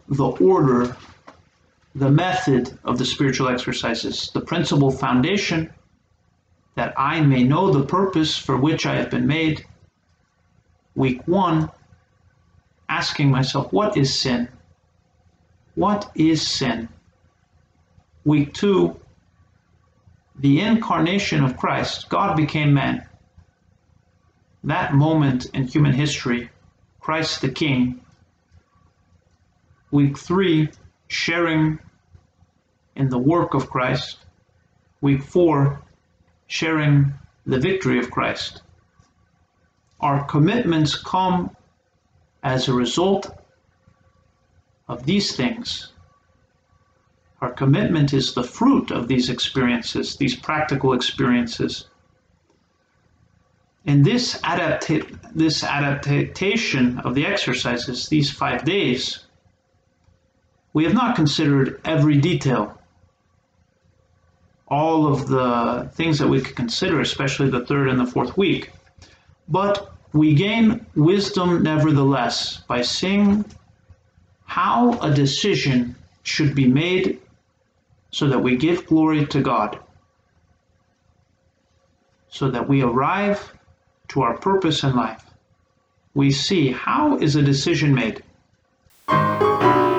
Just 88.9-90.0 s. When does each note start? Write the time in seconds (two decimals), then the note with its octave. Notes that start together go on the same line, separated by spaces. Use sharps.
89.08 G#2 D#3 D#4 C6 C#6
89.41 G#4 C#6
89.60 B1 D4 F4 F#4 B5